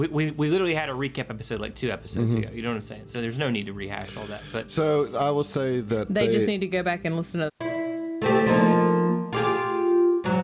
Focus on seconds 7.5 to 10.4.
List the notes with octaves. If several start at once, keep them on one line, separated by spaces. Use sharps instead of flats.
E4
A3 C4 G4
F3 A#3 D#4
F4 G4 G#4
G#2 F#3